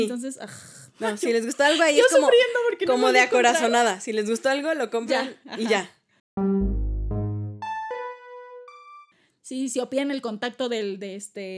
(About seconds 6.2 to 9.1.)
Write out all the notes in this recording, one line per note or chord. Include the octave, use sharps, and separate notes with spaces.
G3
G#1
G#2
A5
B4
D6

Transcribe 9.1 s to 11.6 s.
Sí, si o piden el contacto del, de, este,